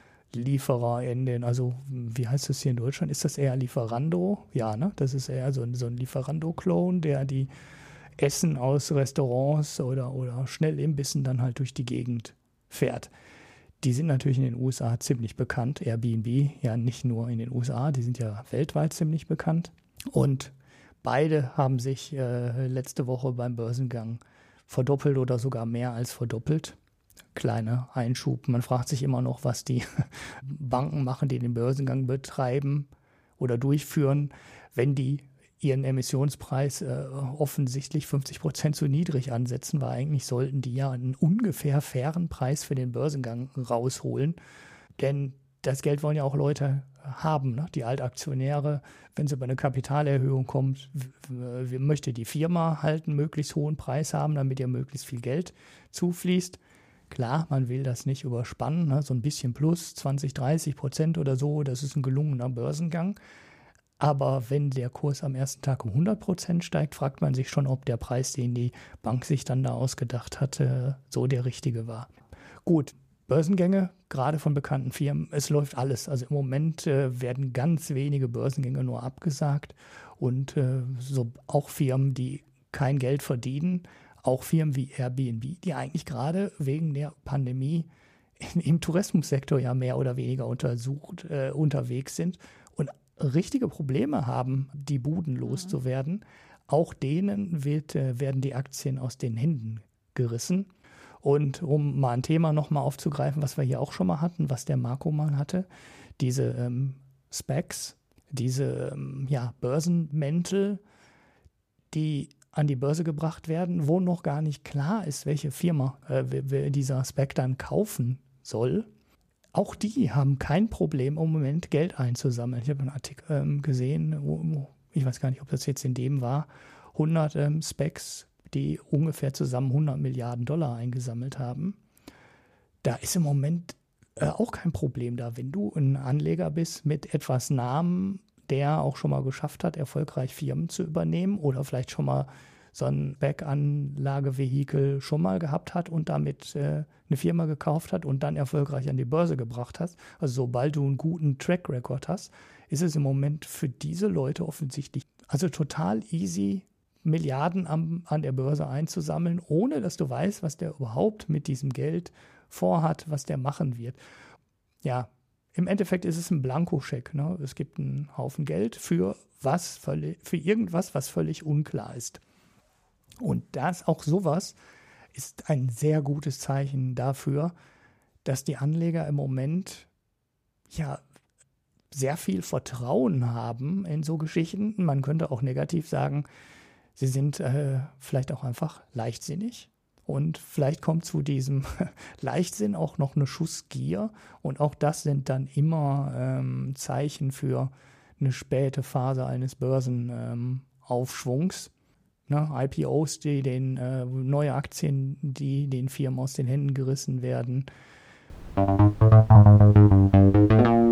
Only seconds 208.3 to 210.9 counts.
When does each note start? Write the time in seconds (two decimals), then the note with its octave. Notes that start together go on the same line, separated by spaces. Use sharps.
208.57 G2
208.68 G2
208.79 G#2
209.01 A2
209.12 A2
209.30 A2
209.35 G#2
209.46 G#2
209.60 G#2
209.76 G#2
209.91 G2
210.13 G2
210.34 G#2
210.50 A2
210.59 B2
210.65 A#2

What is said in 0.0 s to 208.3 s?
Lieferer in den, also wie heißt das hier in Deutschland? Ist das eher Lieferando? Ja, ne? Das ist eher so ein, so ein Lieferando-Clone, der die Essen aus Restaurants oder, oder Schnellimbissen dann halt durch die Gegend fährt. Die sind natürlich in den USA ziemlich bekannt. Airbnb ja nicht nur in den USA, die sind ja weltweit ziemlich bekannt. Und beide haben sich äh, letzte Woche beim Börsengang verdoppelt oder sogar mehr als verdoppelt kleiner Einschub. Man fragt sich immer noch, was die Banken machen, die den Börsengang betreiben oder durchführen, wenn die ihren Emissionspreis äh, offensichtlich 50 Prozent zu niedrig ansetzen, weil eigentlich sollten die ja einen ungefähr fairen Preis für den Börsengang rausholen. Denn das Geld wollen ja auch Leute haben, ne? die Altaktionäre, wenn sie bei einer Kapitalerhöhung kommt, möchte die Firma halt einen möglichst hohen Preis haben, damit ihr möglichst viel Geld zufließt. Klar, man will das nicht überspannen, ne? so ein bisschen plus 20, 30 Prozent oder so, das ist ein gelungener Börsengang. Aber wenn der Kurs am ersten Tag um 100 Prozent steigt, fragt man sich schon, ob der Preis, den die Bank sich dann da ausgedacht hatte, so der richtige war. Gut, Börsengänge, gerade von bekannten Firmen, es läuft alles. Also im Moment äh, werden ganz wenige Börsengänge nur abgesagt und äh, so auch Firmen, die kein Geld verdienen, auch Firmen wie Airbnb, die eigentlich gerade wegen der Pandemie im Tourismussektor ja mehr oder weniger untersucht, äh, unterwegs sind und richtige Probleme haben, die Buden loszuwerden. Mhm. Auch denen wird, äh, werden die Aktien aus den Händen gerissen. Und um mal ein Thema nochmal aufzugreifen, was wir hier auch schon mal hatten, was der Marco mal hatte, diese ähm, Specs, diese ähm, ja, Börsenmäntel, die an die Börse gebracht werden, wo noch gar nicht klar ist, welche Firma äh, dieser Spec dann kaufen soll. Auch die haben kein Problem, im Moment Geld einzusammeln. Ich habe einen Artikel ähm, gesehen, wo, ich weiß gar nicht, ob das jetzt in dem war, 100 ähm, Specs die ungefähr zusammen 100 Milliarden Dollar eingesammelt haben. Da ist im Moment äh, auch kein Problem da. Wenn du ein Anleger bist mit etwas Namen, der auch schon mal geschafft hat, erfolgreich Firmen zu übernehmen oder vielleicht schon mal so ein Backanlagevehikel schon mal gehabt hat und damit äh, eine Firma gekauft hat und dann erfolgreich an die Börse gebracht hast, also sobald du einen guten Track Record hast, ist es im Moment für diese Leute offensichtlich also total easy Milliarden am, an der Börse einzusammeln, ohne dass du weißt, was der überhaupt mit diesem Geld vorhat, was der machen wird. Ja, im Endeffekt ist es ein Blankoscheck. Ne? Es gibt einen Haufen Geld für was, für irgendwas, was völlig unklar ist. Und das, auch sowas, ist ein sehr gutes Zeichen dafür, dass die Anleger im Moment ja sehr viel Vertrauen haben in so Geschichten. Man könnte auch negativ sagen, Sie sind äh, vielleicht auch einfach leichtsinnig. Und vielleicht kommt zu diesem Leichtsinn auch noch eine Schussgier. Und auch das sind dann immer ähm, Zeichen für eine späte Phase eines Börsenaufschwungs. Ähm, ne? IPOs, die den äh, neue Aktien, die den Firmen aus den Händen gerissen werden,